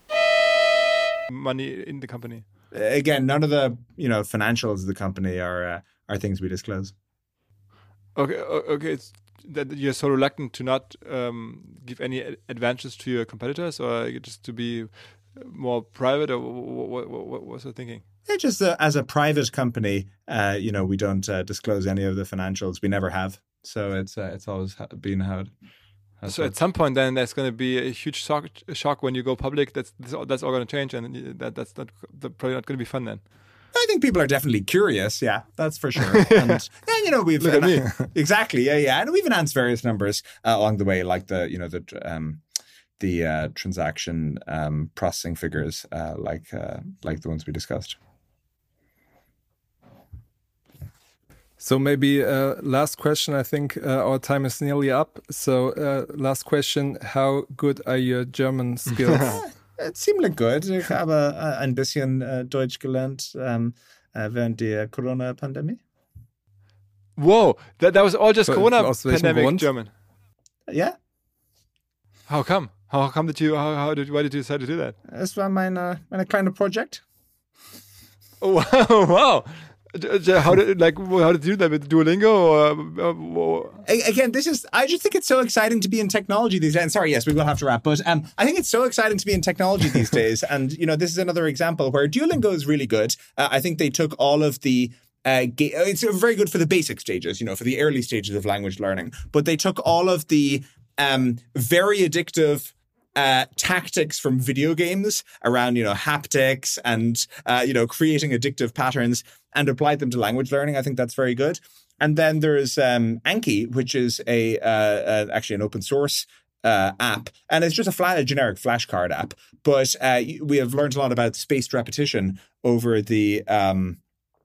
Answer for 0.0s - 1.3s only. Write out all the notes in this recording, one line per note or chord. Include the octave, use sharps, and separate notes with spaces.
D#5 E5